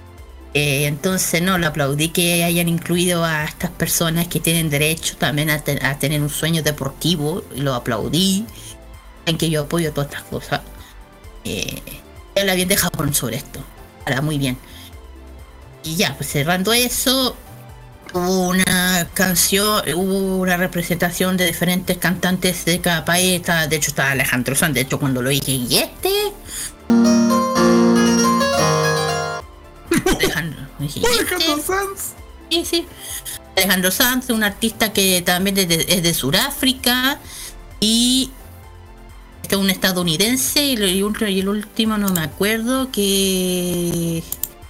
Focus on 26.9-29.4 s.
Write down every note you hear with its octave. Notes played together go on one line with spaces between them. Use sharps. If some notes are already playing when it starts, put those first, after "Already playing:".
Already playing: A#2 G3 A#3
D#5
C5
G#2 F3 A#3
G#4
A#4
A#4
C5
C#5
F5
G#2 D#3 G#3 D#5
G#5
G5
F5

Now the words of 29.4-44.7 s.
Alejandro, dije, "¿Y Alejandro este?". Sanz. Sí, sí. Alejandro Sanz, un artista que también es de, es de Sudáfrica y este es un estadounidense y, el último no me acuerdo que